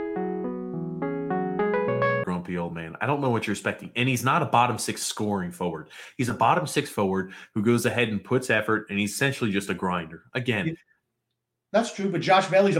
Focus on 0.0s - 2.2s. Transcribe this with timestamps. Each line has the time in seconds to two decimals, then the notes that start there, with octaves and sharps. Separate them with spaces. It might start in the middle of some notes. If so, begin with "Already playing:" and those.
Already playing: E4 G#4
0.16 F#3 F#4
0.44 B3
0.74 E3
1.02 C#4 G#4
1.31 F#3 F#4
1.59 G#3 G#4
1.74 B4
1.88 B2 C#5
2.02 C#5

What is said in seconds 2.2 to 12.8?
grumpy old man. I don't know what you're expecting, and he's not a bottom six scoring forward. He's a bottom six forward who goes ahead and puts effort, and he's essentially just a grinder. Again, that's true, but Josh Bailey's a